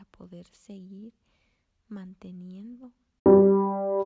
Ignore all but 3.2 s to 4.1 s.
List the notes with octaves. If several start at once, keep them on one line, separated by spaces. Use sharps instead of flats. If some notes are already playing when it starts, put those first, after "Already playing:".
G3